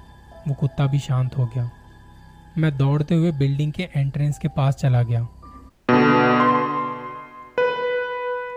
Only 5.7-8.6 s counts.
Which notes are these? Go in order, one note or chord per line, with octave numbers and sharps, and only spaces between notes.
B2 D3
C6
B4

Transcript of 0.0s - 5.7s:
वो कुत्ता भी शांत हो गया। मैं दौड़ते हुए बिल्डिंग के एंट्रेंस के पास चला गया।